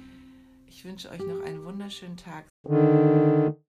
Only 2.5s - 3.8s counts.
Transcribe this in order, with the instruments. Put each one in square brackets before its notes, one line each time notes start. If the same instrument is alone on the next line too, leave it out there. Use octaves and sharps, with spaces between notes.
[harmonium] D3 D#3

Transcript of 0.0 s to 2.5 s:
Ich wünsche euch noch einen wunderschönen Tag.